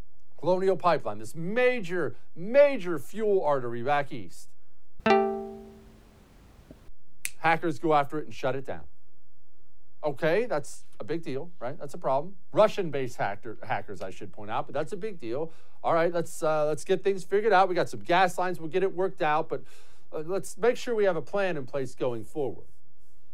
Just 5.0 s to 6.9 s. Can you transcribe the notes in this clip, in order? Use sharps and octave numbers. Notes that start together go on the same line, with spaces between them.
A3 G4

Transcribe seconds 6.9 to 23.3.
Hackers go after it and shut it down. Okay, that's a big deal, right? That's a problem. Russian-based hacker, hackers, I should point out, but that's a big deal. All right, let's uh, let's get things figured out. We got some gas lines. We'll get it worked out, but uh, let's make sure we have a plan in place going forward.